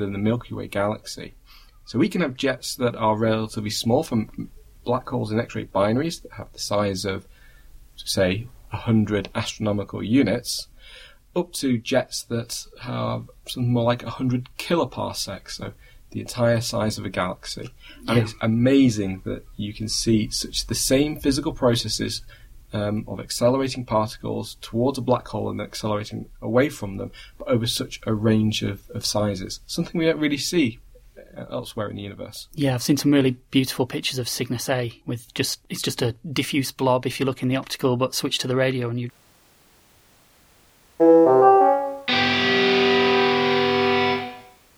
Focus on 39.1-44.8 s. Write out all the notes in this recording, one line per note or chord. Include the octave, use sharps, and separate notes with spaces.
E3
C3
G4
C#4
B3 G4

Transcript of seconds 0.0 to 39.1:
than the Milky Way galaxy. So we can have jets that are relatively small from black holes in X-ray binaries that have the size of, say, 100 astronomical units, up to jets that have something more like 100 kiloparsecs, so the entire size of a galaxy. And Yeah. it's amazing that you can see such the same physical processes um, of accelerating particles towards a black hole and accelerating away from them, but over such a range of, of sizes. Something we don't really see elsewhere in the universe. Yeah, I've seen some really beautiful pictures of Cygnus A with just it's just a diffuse blob if you look in the optical, but switch to the radio and you've